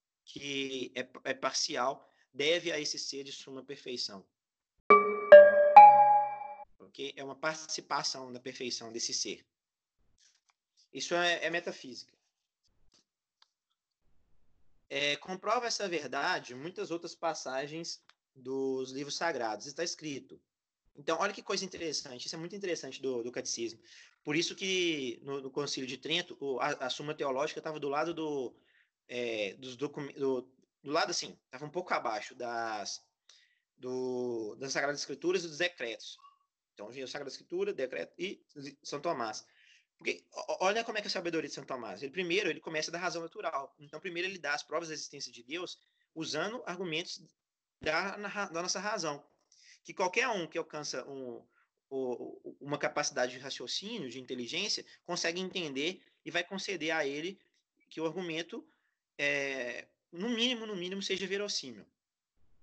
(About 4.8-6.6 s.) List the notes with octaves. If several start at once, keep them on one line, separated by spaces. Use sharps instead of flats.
G#4
D5
G#5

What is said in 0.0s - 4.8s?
que é, é parcial deve a esse ser de suma perfeição,